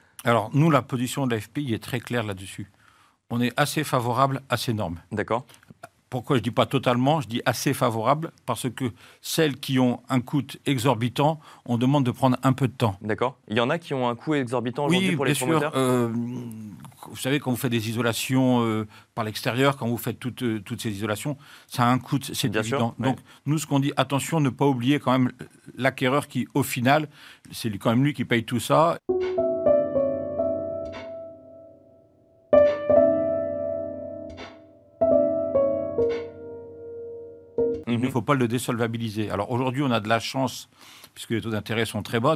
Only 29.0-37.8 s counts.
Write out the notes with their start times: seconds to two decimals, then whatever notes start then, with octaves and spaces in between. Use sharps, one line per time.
29.09 F#4
29.38 E5
29.66 D5
29.95 C#5
30.38 E5
32.53 D5
32.90 D5
32.96 E5
35.01 E5
35.11 D5
35.55 C#5
35.98 A#4
37.58 A#4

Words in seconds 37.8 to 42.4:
Il Mhm. ne faut pas le désolvabiliser. Alors, aujourd'hui, on a de la chance, puisque les taux d'intérêt sont très bas.